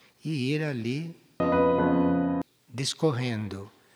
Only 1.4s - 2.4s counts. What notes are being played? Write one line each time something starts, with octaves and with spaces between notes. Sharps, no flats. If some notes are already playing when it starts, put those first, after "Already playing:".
Already playing: F2 C#3 F3 B3 D#5
B4
F2 C#3 F3 B3 B4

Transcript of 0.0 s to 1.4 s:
e ir ali